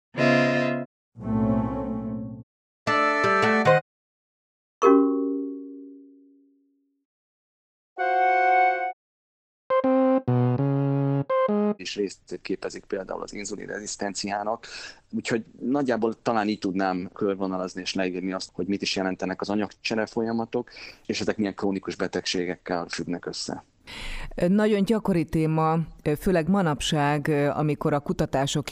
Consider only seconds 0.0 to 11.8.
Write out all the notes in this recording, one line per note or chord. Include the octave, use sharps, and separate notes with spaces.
C#3 B3 F4 C5 D#5 E5
B1 A2 A3 A#3 C4 C#4
D4 A4 D5 E5
G3
A3 F#4
D#3 C5 D#5 F#5
C#4 F#4 G4 A#4 C#6
F4 F#4 C5 F#5
C5
C4
B2
C#3
C5
G#3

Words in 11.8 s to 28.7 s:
is részét képezik például az inzulin rezisztenciának. Úgyhogy nagyjából talán így tudnám körvonalazni és leírni azt, hogy mit is jelentenek az anyagcsere folyamatok, és ezek milyen krónikus betegségekkel függnek össze. Nagyon gyakori téma, főleg manapság, amikor a kutatások